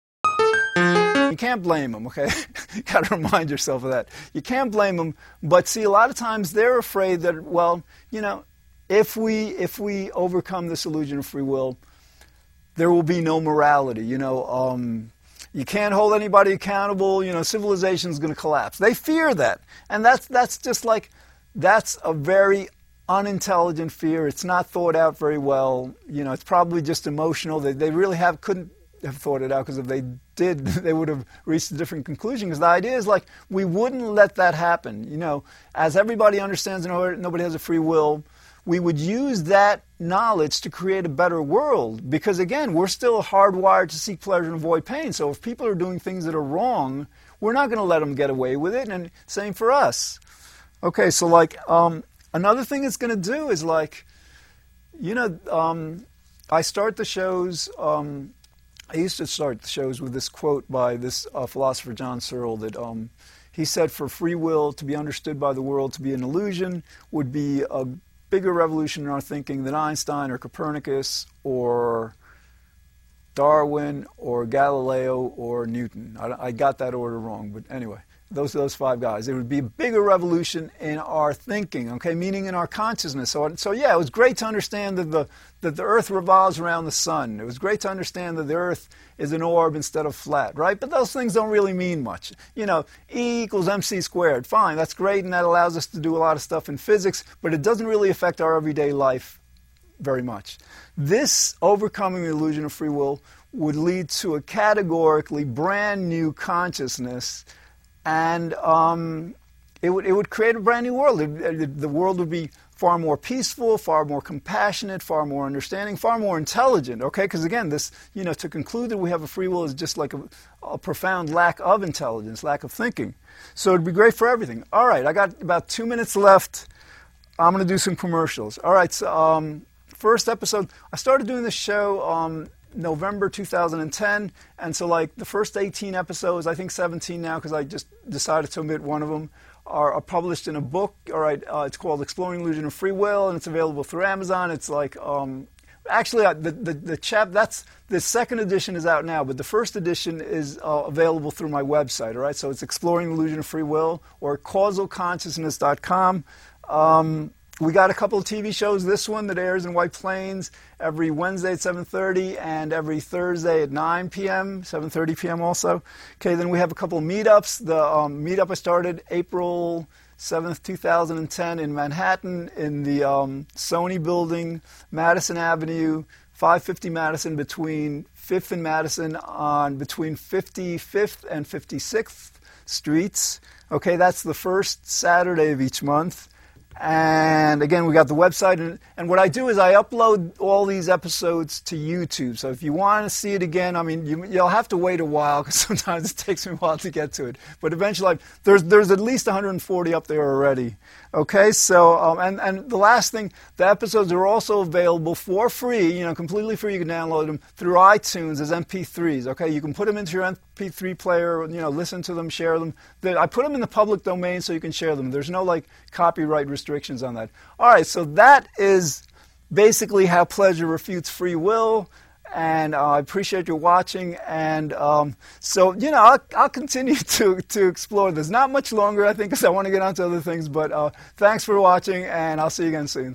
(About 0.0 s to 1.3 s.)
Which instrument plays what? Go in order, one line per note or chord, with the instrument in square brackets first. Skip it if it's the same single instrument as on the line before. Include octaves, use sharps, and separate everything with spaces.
[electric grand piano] D#6
A4
G6
F3
G#4
C#4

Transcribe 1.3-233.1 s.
You can't blame them, okay? you got to remind yourself of that. You can't blame them, but see, a lot of times they're afraid that, well, you know, if we if we overcome this illusion of free will, there will be no morality. You know, um, you can't hold anybody accountable. You know, civilization is going to collapse. They fear that, and that's that's just like that's a very unintelligent fear. It's not thought out very well. You know, it's probably just emotional. They, they really have couldn't have thought it out because if they did, they would have reached a different conclusion. Because the idea is like we wouldn't let that happen. You know, as everybody understands, nobody has a free will. We would use that knowledge to create a better world. Because again, we're still hardwired to seek pleasure and avoid pain. So if people are doing things that are wrong, we're not going to let them get away with it. And same for us. Okay, so like um, Another thing it's going to do is like, you know, um, I start the shows. Um, I used to start the shows with this quote by this uh, philosopher John Searle that um, he said, "For free will to be understood by the world to be an illusion would be a bigger revolution in our thinking than Einstein or Copernicus or Darwin or Galileo or Newton. I, I got that order wrong, but anyway those those five guys. It would be a bigger revolution in our thinking, okay, meaning in our consciousness. So, so yeah, it was great to understand that the that the Earth revolves around the sun. It was great to understand that the Earth is an orb instead of flat, right? But those things don't really mean much. You know, E equals mc squared. Fine, that's great, and that allows us to do a lot of stuff in physics, but it doesn't really affect our everyday life very much. This overcoming the illusion of free will would lead to a categorically brand new consciousness and um, it would it would create a brand new world. It, the world would be far more peaceful, far more compassionate, far more understanding, far more intelligent. Okay, because again, this you know to conclude that we have a free will is just like a, a, profound lack of intelligence, lack of thinking. So it'd be great for everything. All right, I got about two minutes left. I'm going to do some commercials. All right, so um, first episode. I started doing this show. Um, November 2010. And so, like, the first 18 episodes, I think 17 now, because I just decided to omit one of them, are, are published in a book. All right, uh, it's called Exploring Illusion of Free Will, and it's available through Amazon. It's like, um, actually, uh, the, the, the chap, that's, the second edition is out now, but the first edition is uh, available through my website. All right, so it's Exploring Illusion of Free Will or causalconsciousness.com. Um, we got a couple of TV shows. This one that airs in White Plains every Wednesday at 7:30 and every Thursday at 9 p.m. 7:30 p.m. also. Okay, then we have a couple of meetups. The um, meetup I started April 7th, 2010 in Manhattan in the um, Sony Building, Madison Avenue, 550 Madison between 5th and Madison on between 55th and 56th Streets. Okay, that's the first Saturday of each month. And again, we got the website. And, and, what I do is I upload all these episodes to YouTube. So if you want to see it again, I mean, you, will have to wait a while because sometimes it takes me a while to get to it. But eventually, there's, there's at least 140 up there already. Okay, so, um, and, and the last thing, the episodes are also available for free, you know, completely free. You can download them through iTunes as MP3s. Okay, you can put them into your MP3 player, you know, listen to them, share them. I put them in the public domain so you can share them. There's no like copyright restrictions on that. All right, so that is basically how pleasure refutes free will and uh, I appreciate your watching. And um, so, you know, I'll, I'll, continue to, to explore this. Not much longer, I think, because I want to get on to other things. But uh, thanks for watching, and I'll see you again soon.